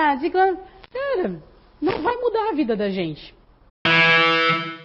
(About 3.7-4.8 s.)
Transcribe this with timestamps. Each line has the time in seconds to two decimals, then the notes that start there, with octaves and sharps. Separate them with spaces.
3.86 E3